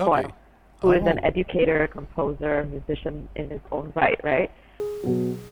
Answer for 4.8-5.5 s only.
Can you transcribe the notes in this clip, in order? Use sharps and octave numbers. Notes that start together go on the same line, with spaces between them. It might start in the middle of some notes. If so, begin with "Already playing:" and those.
Already playing: G#4
B2 F#3